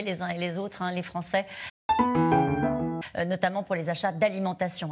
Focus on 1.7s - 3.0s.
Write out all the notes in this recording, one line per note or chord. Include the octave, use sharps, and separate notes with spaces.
A5
B3 B5
E3
C#3 G5
D2
B3 E5
E3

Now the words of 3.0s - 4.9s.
notamment pour les achats d'alimentation.